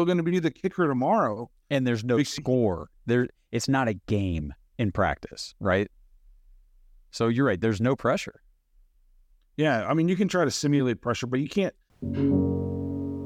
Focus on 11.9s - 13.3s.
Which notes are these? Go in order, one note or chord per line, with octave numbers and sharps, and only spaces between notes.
F#1
C#3
F#2